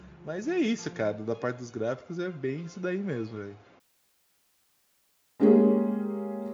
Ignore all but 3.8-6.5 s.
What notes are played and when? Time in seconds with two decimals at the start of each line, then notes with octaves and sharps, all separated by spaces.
5.40 G#3 A#3 C#4 G4 G#4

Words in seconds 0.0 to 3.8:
Mas é isso, cara. Da parte dos gráficos é bem isso daí mesmo, velho.